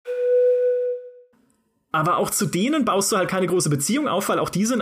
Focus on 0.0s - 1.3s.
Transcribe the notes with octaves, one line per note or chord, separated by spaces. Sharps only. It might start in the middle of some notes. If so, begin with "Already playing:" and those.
B4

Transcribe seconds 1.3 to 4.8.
Aber auch zu denen baust du halt keine große Beziehung auf, weil auch die sind